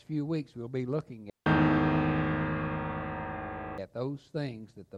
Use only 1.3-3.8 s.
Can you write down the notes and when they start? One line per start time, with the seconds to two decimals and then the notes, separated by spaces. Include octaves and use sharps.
1.46 G#1 E2 D#3 A3 D#4 G6